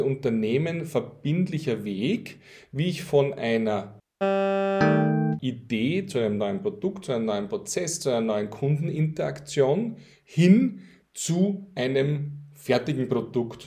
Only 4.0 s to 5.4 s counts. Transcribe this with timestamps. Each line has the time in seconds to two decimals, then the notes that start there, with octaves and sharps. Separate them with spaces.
4.21 G3
4.81 D#3 A3 G5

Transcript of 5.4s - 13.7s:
Idee zu einem neuen Produkt, zu einem neuen Prozess, zu einer neuen Kundeninteraktion hin zu einem fertigen Produkt,